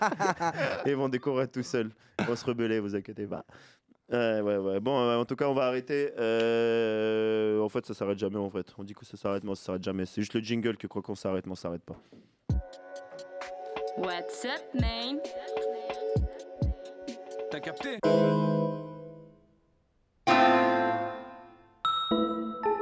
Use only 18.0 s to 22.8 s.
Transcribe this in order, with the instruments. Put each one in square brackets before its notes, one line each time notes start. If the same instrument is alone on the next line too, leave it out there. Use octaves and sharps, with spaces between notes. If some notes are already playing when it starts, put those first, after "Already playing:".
[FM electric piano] D#3 G#3 E4 B4 C5
[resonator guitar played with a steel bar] A2 B3 C4 F4 G5
[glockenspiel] E6
[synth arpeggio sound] A3 E4 B4
G#4 A5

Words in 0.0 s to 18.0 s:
ils vont décorer tout seuls. Ils vont se rebeller, vous inquiétez pas. Ouais, ouais, ouais. Bon, euh, en tout cas, on va arrêter. Euh, En fait, ça s'arrête jamais, en fait. On dit que ça s'arrête, mais ça s'arrête jamais. C'est juste le jingle que quoi qu'on s'arrête, mais on s'arrête pas. What's up, man? T'as capté?